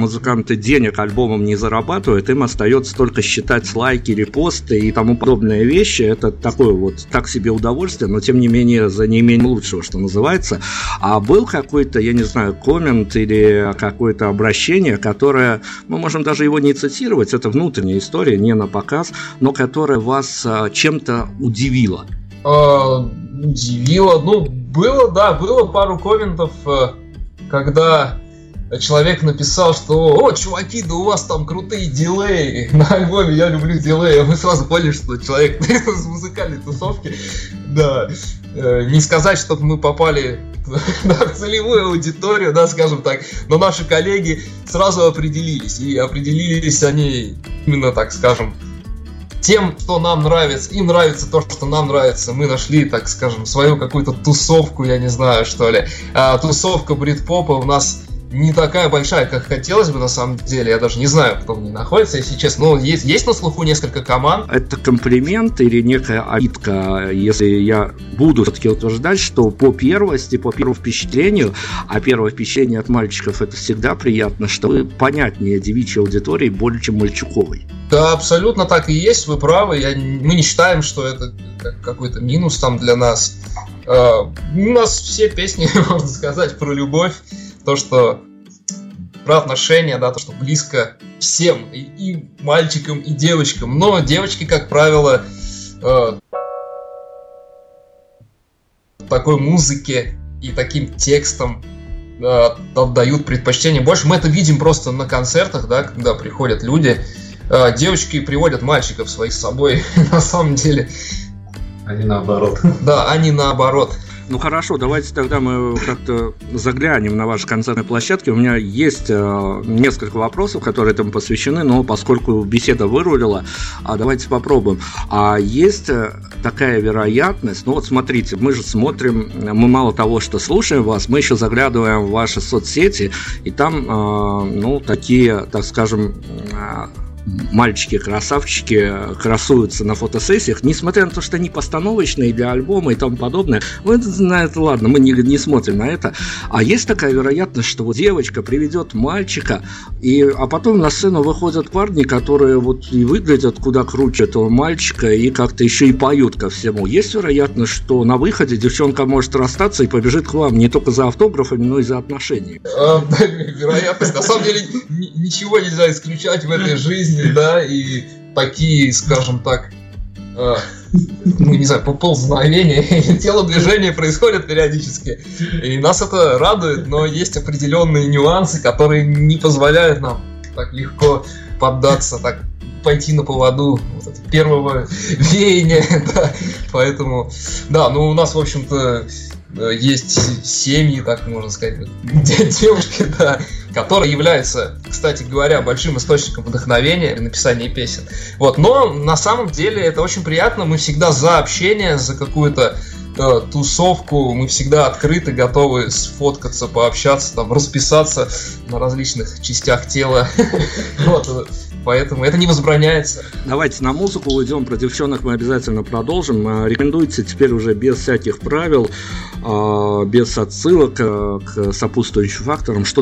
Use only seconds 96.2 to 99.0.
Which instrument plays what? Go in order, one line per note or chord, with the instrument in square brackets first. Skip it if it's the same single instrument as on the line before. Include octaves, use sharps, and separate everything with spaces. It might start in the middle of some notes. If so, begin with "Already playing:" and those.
[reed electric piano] B4 C#5 D5 F#5 C#6 E6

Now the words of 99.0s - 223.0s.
такой музыке и таким текстом э, отдают предпочтение больше. Мы это видим просто на концертах, да, когда приходят люди. Э, девочки приводят мальчиков своих с собой, на самом деле. Они наоборот. Да, они наоборот. Ну хорошо, давайте тогда мы как-то заглянем на ваши концертные площадки. У меня есть э, несколько вопросов, которые этому посвящены, но поскольку беседа вырулила, а давайте попробуем. А есть э, такая вероятность, ну вот смотрите, мы же смотрим, мы мало того, что слушаем вас, мы еще заглядываем в ваши соцсети, и там, э, ну, такие, так скажем, э, мальчики-красавчики красуются на фотосессиях, несмотря на то, что они постановочные для альбома и тому подобное. На это, ладно, мы не, не смотрим на это. А есть такая вероятность, что вот девочка приведет мальчика, и, а потом на сцену выходят парни, которые вот и выглядят куда круче этого мальчика, и как-то еще и поют ко всему. Есть вероятность, что на выходе девчонка может расстаться и побежит к вам не только за автографами, но и за отношениями? А, вероятность. На самом деле ничего нельзя исключать в этой жизни жизни, да, и такие, скажем так, э, ну, не знаю, поползновения, телодвижения происходят периодически. И нас это радует, но есть определенные нюансы, которые не позволяют нам так легко поддаться, так пойти на поводу вот первого веяния, да. Поэтому, да, ну у нас, в общем-то, есть семьи, так можно сказать, девушки, да, которые являются, кстати говоря, большим источником вдохновения для написания песен. Вот, но на самом деле это очень приятно, мы всегда за общение, за какую-то э, тусовку, мы всегда открыты, готовы сфоткаться, пообщаться, там, расписаться на различных частях тела. Вот, поэтому это не возбраняется. Давайте на музыку уйдем, про девчонок мы обязательно продолжим. А, рекомендуйте теперь уже без всяких правил, а, без отсылок а, к сопутствующим факторам, что